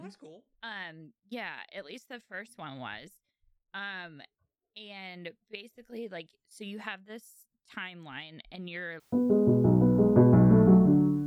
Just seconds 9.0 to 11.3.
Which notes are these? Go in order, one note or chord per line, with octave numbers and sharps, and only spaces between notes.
B3
G#3
B2
B1
B3
G#3
B2
B1
A3
F#3
D3